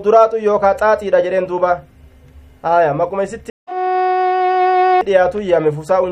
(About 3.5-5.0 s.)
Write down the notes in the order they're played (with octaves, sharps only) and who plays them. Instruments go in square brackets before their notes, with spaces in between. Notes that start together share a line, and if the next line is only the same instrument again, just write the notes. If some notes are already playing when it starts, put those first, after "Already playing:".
[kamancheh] F#4